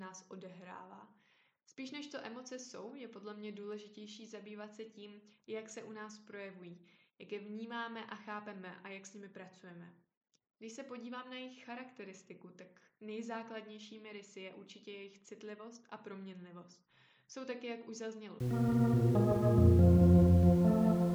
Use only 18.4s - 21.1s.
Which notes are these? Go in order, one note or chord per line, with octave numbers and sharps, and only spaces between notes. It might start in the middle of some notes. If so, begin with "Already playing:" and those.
Already playing: B2
A#3
B2
A#2
G#3
A#2
F2
F3
F2
F2
F3
A3
F3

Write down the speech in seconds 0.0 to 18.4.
nás odehrává. Spíš než to emoce jsou, je podle mě důležitější zabývat se tím, jak se u nás projevují, jak je vnímáme a chápeme a jak s nimi pracujeme. Když se podívám na jejich charakteristiku, tak nejzákladnějšími rysy je určitě jejich citlivost a proměnlivost. Jsou taky, jak už zaznělo,